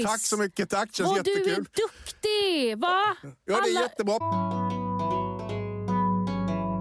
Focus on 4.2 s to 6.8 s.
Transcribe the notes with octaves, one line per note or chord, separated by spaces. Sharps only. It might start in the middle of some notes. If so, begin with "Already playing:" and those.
Already playing: G#2 E4
F#3 C#4
B3
A1 B3
E3
A1 F#3
A3
G#2 G#3
F#3 B3
A1 C#4
E3